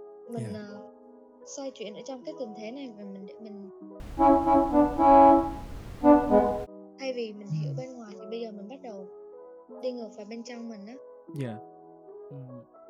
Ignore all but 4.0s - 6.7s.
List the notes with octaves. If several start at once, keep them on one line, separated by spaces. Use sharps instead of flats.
C#4 E4
C#4 E4
B3 D4
C#4 E4
B3 D4
G#3 B3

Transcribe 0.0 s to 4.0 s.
mình yeah. uh, xoay chuyển ở trong cái tình thế này và mình để mình